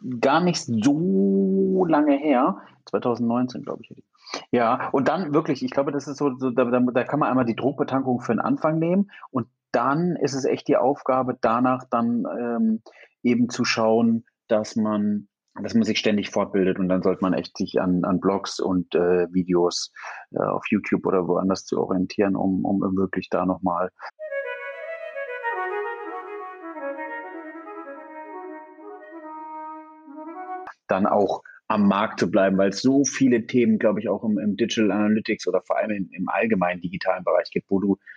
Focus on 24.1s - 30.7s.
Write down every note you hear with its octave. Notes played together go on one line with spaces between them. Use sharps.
D#5
C#5
B4
C#5
E5
D#5
E5
D#5
C#5
B4
A#4
G#4
F#4
G#4
A#4
G#4
E4
F#4
G#4
F#4
E4
D#4
C#4
D#4
A#4
F#4
E4
D#4
E4
G#4
E4
C#4
D#4
D#4
G#4
F#4
E4
D#4
D#4
G#4
F#4
D#5
E4
D#4
C#4
D#4
E4
F#4
F#4